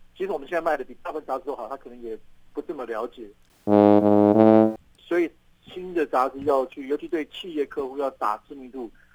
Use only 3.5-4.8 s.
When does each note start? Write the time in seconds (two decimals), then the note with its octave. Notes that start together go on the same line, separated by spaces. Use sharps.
3.67 G#2
4.02 G#2
4.34 A2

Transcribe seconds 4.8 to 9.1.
所以新的杂志要去，尤其对企业客户要打知名度，